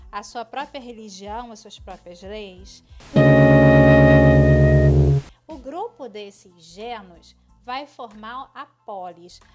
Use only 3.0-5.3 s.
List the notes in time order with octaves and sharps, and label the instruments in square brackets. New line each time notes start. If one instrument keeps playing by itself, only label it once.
[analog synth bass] D2 [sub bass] C#3 [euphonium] C#4 [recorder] D#5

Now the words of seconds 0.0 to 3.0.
a sua própria religião, as suas próprias leis.